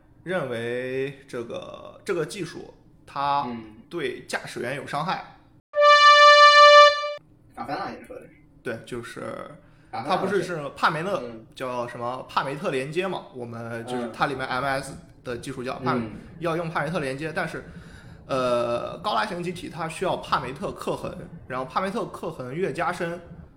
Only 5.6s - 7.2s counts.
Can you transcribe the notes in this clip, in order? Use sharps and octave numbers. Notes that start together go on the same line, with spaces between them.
D5